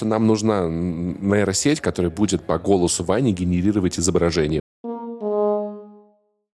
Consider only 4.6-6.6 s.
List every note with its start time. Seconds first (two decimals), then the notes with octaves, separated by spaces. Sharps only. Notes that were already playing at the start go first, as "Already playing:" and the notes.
4.84 A#3
5.21 G#3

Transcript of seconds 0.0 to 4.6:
что нам нужна нейросеть, которая будет по голосу Вани генерировать изображение